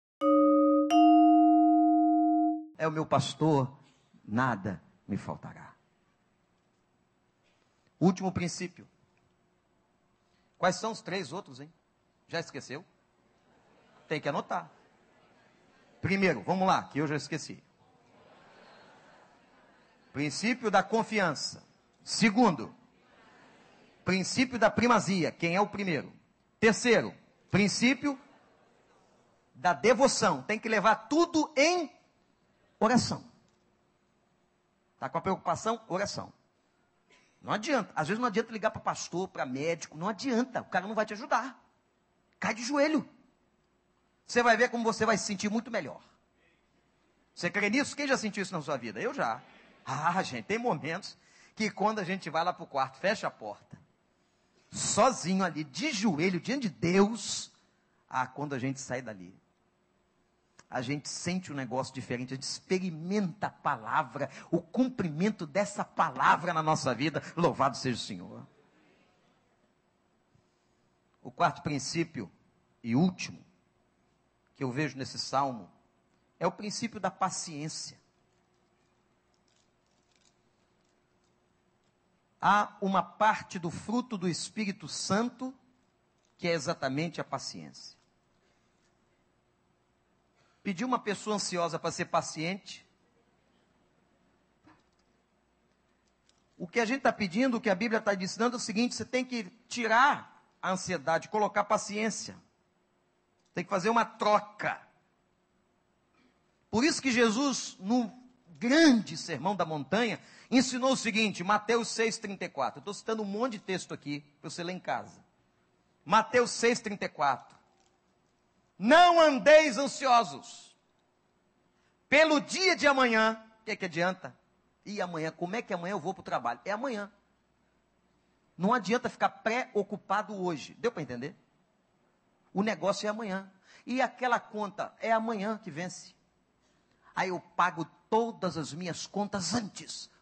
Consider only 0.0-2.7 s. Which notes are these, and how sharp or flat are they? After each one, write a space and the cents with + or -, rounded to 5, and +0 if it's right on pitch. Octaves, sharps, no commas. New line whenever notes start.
D4 +35 C#5 +0 D#6 +0
D#4 +0 F5 +0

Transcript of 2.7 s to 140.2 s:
é o meu pastor, nada me faltará. Último princípio. Quais são os três outros, hein? Já esqueceu? Tem que anotar. Primeiro, vamos lá, que eu já esqueci. Princípio da confiança. Segundo, princípio da primazia. Quem é o primeiro? Terceiro, princípio da devoção. Tem que levar tudo em oração. Está com a preocupação? Oração. Não adianta. Às vezes não adianta ligar para pastor, para médico. Não adianta. O cara não vai te ajudar. Cai de joelho. Você vai ver como você vai se sentir muito melhor. Você crê nisso? Quem já sentiu isso na sua vida? Eu já. Ah, gente, tem momentos que quando a gente vai lá para o quarto, fecha a porta, sozinho ali, de joelho, diante de Deus, ah, quando a gente sai dali, a gente sente um negócio diferente, a gente experimenta a palavra, o cumprimento dessa palavra na nossa vida. Louvado seja o Senhor. O quarto princípio e último que eu vejo nesse salmo é o princípio da paciência. Há uma parte do fruto do Espírito Santo que é exatamente a paciência. Pedir uma pessoa ansiosa para ser paciente. O que a gente está pedindo, o que a Bíblia está ensinando é o seguinte: você tem que tirar a ansiedade, colocar paciência. Tem que fazer uma troca. Por isso que Jesus, no grande sermão da montanha, ensinou o seguinte, Mateus 6,34. Estou citando um monte de texto aqui, para você ler em casa. Mateus 6,34. Não andeis ansiosos pelo dia de amanhã. O que, é que adianta? E amanhã, como é que amanhã eu vou para o trabalho? É amanhã. Não adianta ficar preocupado hoje. Deu para entender? O negócio é amanhã. E aquela conta é amanhã que vence. Aí eu pago todas as minhas contas antes.